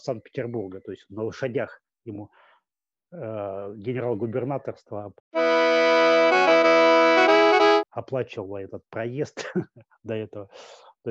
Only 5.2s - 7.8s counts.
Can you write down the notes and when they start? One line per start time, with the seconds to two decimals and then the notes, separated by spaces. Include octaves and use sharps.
5.35 B3 E4
6.31 C#4 F#4
6.47 B3 E4
6.64 B3 E4
7.17 F#4
7.27 E4 G#4
7.52 F#4
7.60 E4 G#4